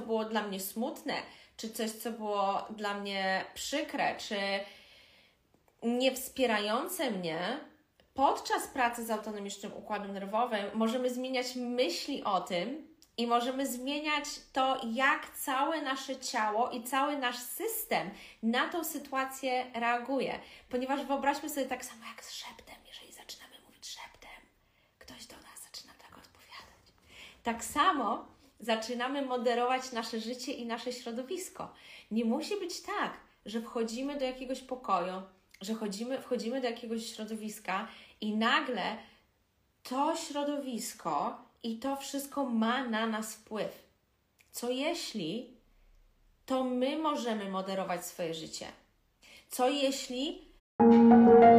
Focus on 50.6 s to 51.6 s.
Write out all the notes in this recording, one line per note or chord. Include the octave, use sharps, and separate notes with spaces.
A#3 G#5
F#5
A#3
F5